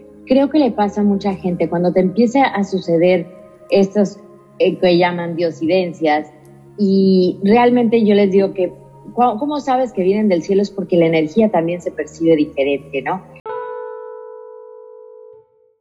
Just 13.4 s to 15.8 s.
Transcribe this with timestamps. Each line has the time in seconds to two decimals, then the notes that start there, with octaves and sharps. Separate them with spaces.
13.46 A4 B4